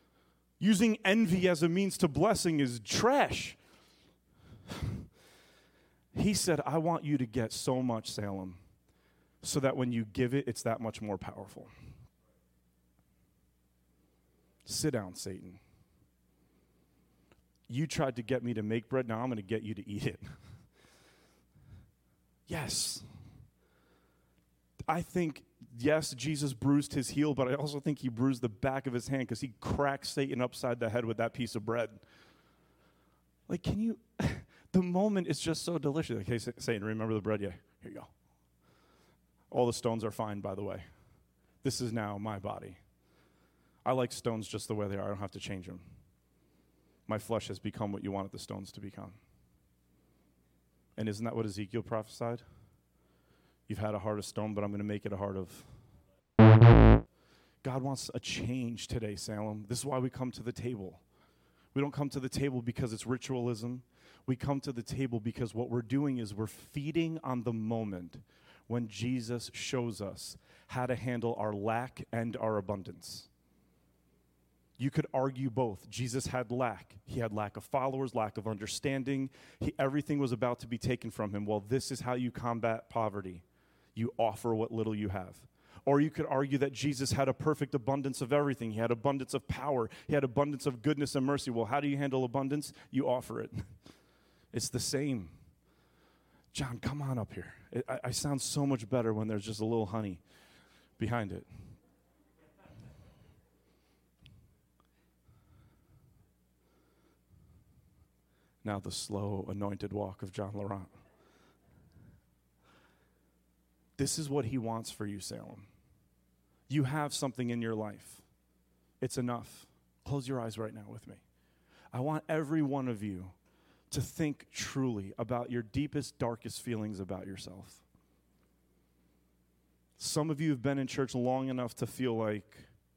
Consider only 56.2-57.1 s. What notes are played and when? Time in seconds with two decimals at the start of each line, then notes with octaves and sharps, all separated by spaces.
56.39 A2
56.61 A#2
56.73 A1